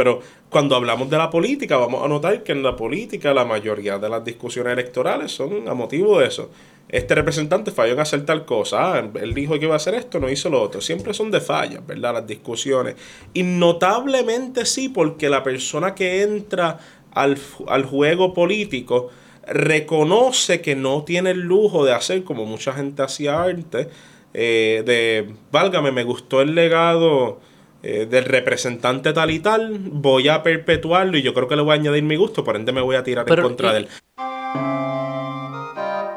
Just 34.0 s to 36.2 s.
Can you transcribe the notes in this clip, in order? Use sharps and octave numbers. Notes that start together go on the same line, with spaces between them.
C4 G5 C6 D6
C#3 E5
A#4 D#6
G3 F4 D#5 G5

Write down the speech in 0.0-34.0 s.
Pero cuando hablamos de la política, vamos a notar que en la política la mayoría de las discusiones electorales son a motivo de eso. Este representante falló en hacer tal cosa, ah, él dijo que iba a hacer esto, no hizo lo otro. Siempre son de fallas, ¿verdad? Las discusiones. Y notablemente sí, porque la persona que entra al, al juego político reconoce que no tiene el lujo de hacer como mucha gente hacía antes, eh, de, válgame, me gustó el legado eh, del representante tal y tal, voy a perpetuarlo y yo creo que le voy a añadir mi gusto, por ende me voy a tirar en contra de él.